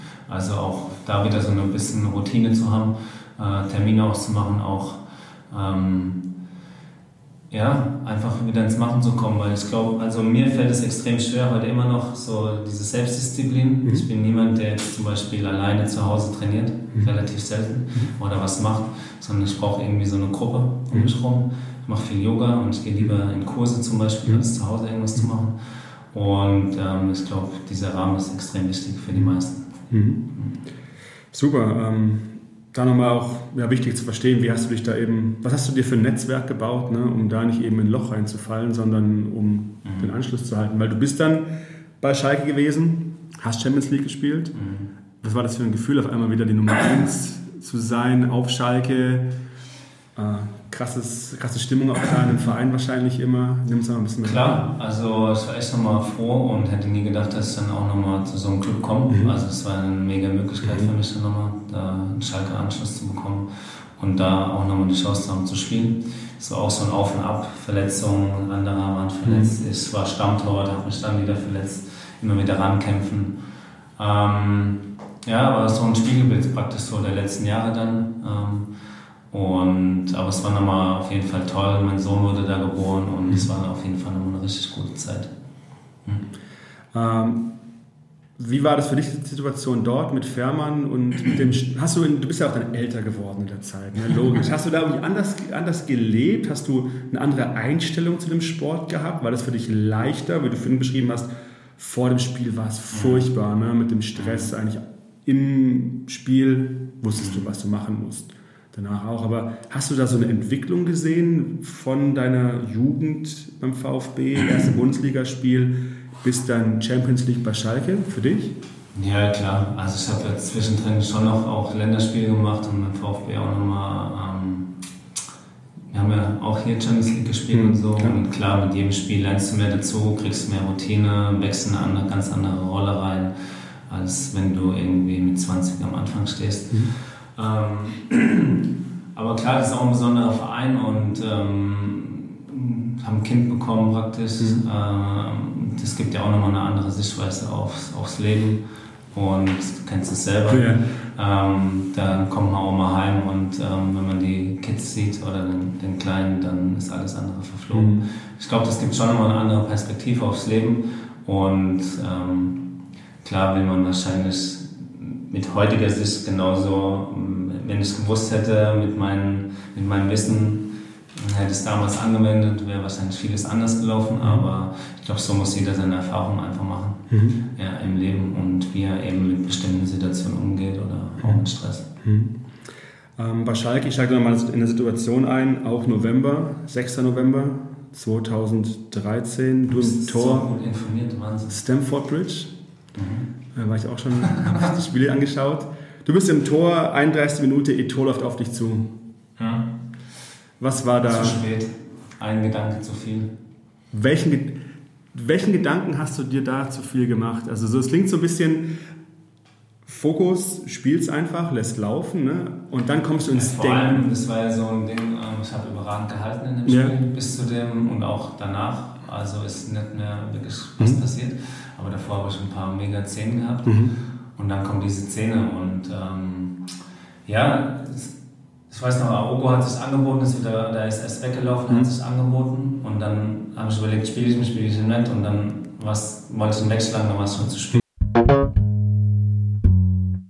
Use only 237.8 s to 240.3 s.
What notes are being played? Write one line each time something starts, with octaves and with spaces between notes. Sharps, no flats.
G#2
A#2
A#2
C#3
G#2
G#2
F#2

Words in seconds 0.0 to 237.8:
Also auch da wieder so ein bisschen Routine zu haben, äh, Termine auszumachen, auch ähm, ja, einfach wieder ins Machen zu kommen, weil ich glaube, also mir fällt es extrem schwer, heute immer noch so diese Selbstdisziplin. Mhm. Ich bin niemand, der jetzt zum Beispiel alleine zu Hause trainiert, mhm. relativ selten, mhm. oder was macht, sondern ich brauche irgendwie so eine Gruppe um mich rum. Ich mache viel Yoga und ich gehe lieber in Kurse zum Beispiel, mhm. als zu Hause irgendwas zu machen. Und ähm, ich glaube, dieser Rahmen ist extrem wichtig für die meisten. Mhm. Super. Ähm da nochmal auch ja, wichtig zu verstehen, wie hast du dich da eben, was hast du dir für ein Netzwerk gebaut, ne, um da nicht eben in ein Loch reinzufallen, sondern um mhm. den Anschluss zu halten. Weil du bist dann bei Schalke gewesen, hast Champions League gespielt. Mhm. Was war das für ein Gefühl, auf einmal wieder die Nummer 1 zu sein auf Schalke? Äh, krasses, krasse Stimmung auch da in dem Verein wahrscheinlich immer. Nimm es mal ein bisschen mit Klar, also ich war echt nochmal froh und hätte nie gedacht, dass ich dann auch nochmal zu so einem Club komme. Mhm. Also es war eine mega Möglichkeit mhm. für mich dann nochmal, da einen Schalke-Anschluss zu bekommen und da auch nochmal die Chance zu haben zu spielen. Es war auch so ein Auf und Ab, Verletzungen, andere waren verletzt. Mhm. Ich war Stammtorwart, habe mich dann wieder verletzt, immer wieder rankämpfen. Ähm, ja, aber so ein Spiegelbild praktisch so der letzten Jahre dann. Ähm, und, aber es war nochmal auf jeden Fall toll. Mein Sohn wurde da geboren und es war auf jeden Fall nochmal eine richtig gute Zeit. Hm. Ähm, wie war das für dich die Situation dort mit Fährmann und mit dem? Hast du, du bist ja auch dann älter geworden in der Zeit, ne? logisch. Hast du da irgendwie anders, anders gelebt? Hast du eine andere Einstellung zu dem Sport gehabt? War das für dich leichter, wie du vorhin beschrieben hast? Vor dem Spiel war es furchtbar, ne? mit dem Stress eigentlich im Spiel wusstest du, was du machen musst danach auch. Aber hast du da so eine Entwicklung gesehen von deiner Jugend beim VfB, erste Bundesligaspiel bis dann Champions League bei Schalke für dich? Ja, klar. Also ich habe ja zwischendrin schon noch auch Länderspiele gemacht und beim VfB auch nochmal, ähm, wir haben ja auch hier Champions League gespielt mhm, und so. Klar. Und klar, mit jedem Spiel lernst du mehr dazu, kriegst mehr Routine, wächst in eine ganz andere Rolle rein, als wenn du irgendwie mit 20 am Anfang stehst. Mhm. Ähm, aber klar, das ist auch ein besonderer Verein und ähm, haben ein Kind bekommen praktisch. Mhm. Ähm, das gibt ja auch nochmal eine andere Sichtweise aufs, aufs Leben. Und du kennst es selber. Ja. Ähm, da kommt man auch mal heim und ähm, wenn man die Kids sieht oder den, den, Kleinen, dann ist alles andere verflogen. Mhm. Ich glaube, das gibt schon nochmal eine andere Perspektive aufs Leben. Und ähm, klar will man wahrscheinlich mit heutiger Sicht genauso, wenn ich es gewusst hätte, mit, mein, mit meinem Wissen, hätte es damals angewendet, wäre wahrscheinlich vieles anders gelaufen, mhm. aber ich glaube, so muss jeder seine Erfahrungen einfach machen mhm. ja, im Leben und wie er eben mit bestimmten Situationen umgeht oder auch mit Stress. Mhm. Ähm, bei Schalke, ich steige nochmal in der Situation ein, auch November, 6. November 2013, du im Tor. So gut informiert, Wahnsinn. Stamford Bridge. Mhm. Da war ich auch schon, habe die Spiele angeschaut. Du bist im Tor, 31. Minute, Etor läuft auf dich zu. Ja. Was war da? Zu spät. Ein Gedanke zu viel. Welchen, welchen Gedanken hast du dir da zu viel gemacht? Also so, es klingt so ein bisschen Fokus, spielst einfach, lässt laufen ne? und dann kommst du ins ja, vor Denken. Allem, das war ja so ein Ding, ähm, ich habe überragend gehalten in dem Spiel ja. bis zu dem und auch danach. Also ist nicht mehr wirklich was mhm. passiert. Aber davor habe ich ein paar mega Szenen gehabt. Mhm. Und dann kommt diese Szene und ähm, ja, ich weiß noch, Aogo hat sich angeboten, ist wieder, der ist erst weggelaufen, mhm. hat sich angeboten und dann habe ich überlegt, spiele ich mich, spiele ich ihn nicht und dann wollte ich ihn wegschlagen, dann war es schon zu spät.